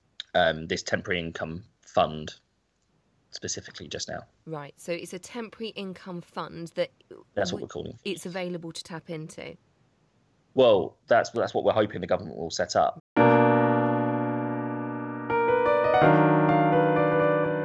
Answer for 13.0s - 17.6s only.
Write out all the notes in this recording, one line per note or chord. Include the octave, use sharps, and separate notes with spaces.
B2 A#3 D4 A#4
A#4
B4
D5
D#5
F#5
D#3 F#3 D4 F5
F5
B4
D5
B4
D5
D5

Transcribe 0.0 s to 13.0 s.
um, this temporary income fund specifically just now. Right, so it's a temporary income fund that That's what we're calling. it. it's available to tap into. Well, that's that's what we're hoping the government will set up.